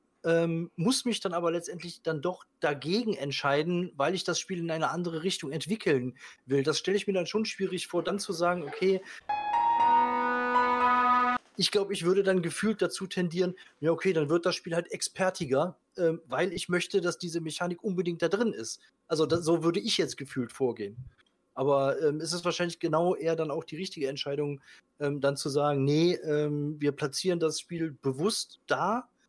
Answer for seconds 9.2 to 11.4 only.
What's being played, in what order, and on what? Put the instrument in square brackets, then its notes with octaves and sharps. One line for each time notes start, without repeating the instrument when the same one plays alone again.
[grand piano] G#5
A#5
[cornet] B3 [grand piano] A#5
[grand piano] B5
D#6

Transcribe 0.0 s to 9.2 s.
ähm, muss mich dann aber letztendlich dann doch dagegen entscheiden, weil ich das Spiel in eine andere Richtung entwickeln will. Das stelle ich mir dann schon schwierig vor, dann zu sagen, okay,